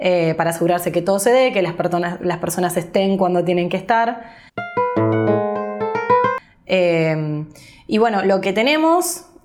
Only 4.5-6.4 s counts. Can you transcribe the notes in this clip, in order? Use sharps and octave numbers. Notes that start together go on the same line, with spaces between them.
F5
B4
A2
F#5
G#3
C5
A4
A#4
B4
C5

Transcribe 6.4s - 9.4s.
Em, y bueno, lo que tenemos